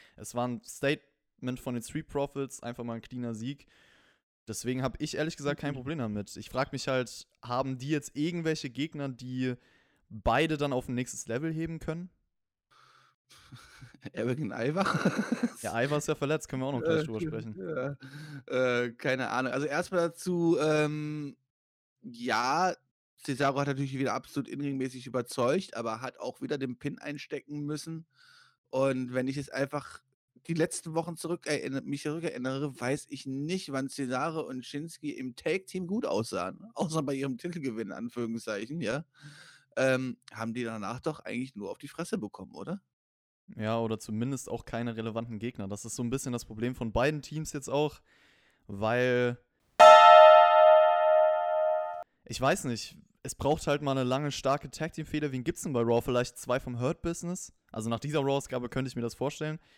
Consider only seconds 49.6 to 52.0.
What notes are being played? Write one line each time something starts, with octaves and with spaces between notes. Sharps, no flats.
D#5 F5 A5 E6